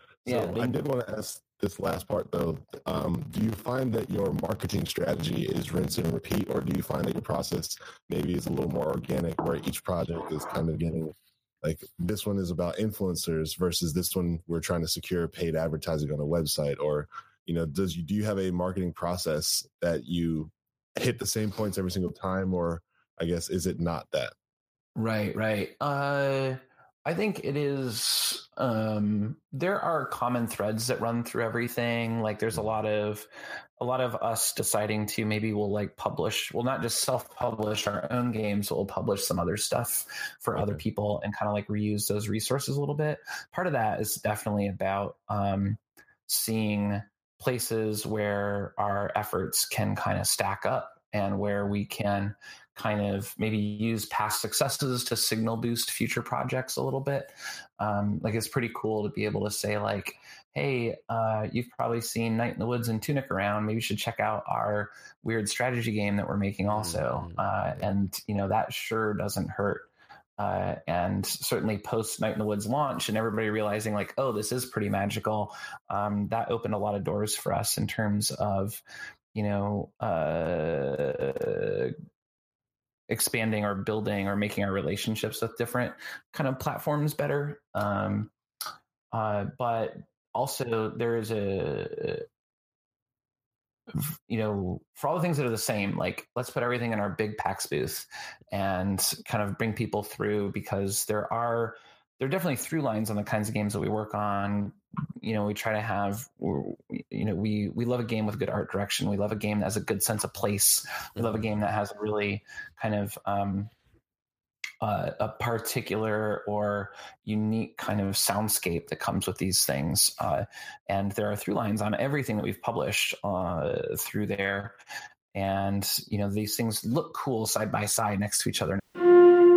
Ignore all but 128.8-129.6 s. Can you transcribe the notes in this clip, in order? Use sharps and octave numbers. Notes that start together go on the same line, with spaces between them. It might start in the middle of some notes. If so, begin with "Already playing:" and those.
F4